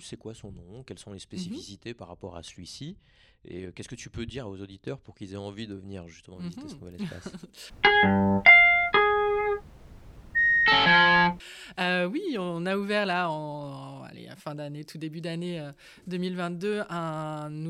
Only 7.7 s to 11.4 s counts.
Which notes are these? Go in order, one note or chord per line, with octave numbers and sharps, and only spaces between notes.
G#4
G2
F5
G#4
A#6
C#4 A4
F3 G#6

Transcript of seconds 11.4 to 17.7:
Euh, Oui, on a ouvert là en, allez, fin d'année, tout début d'année 2022, un,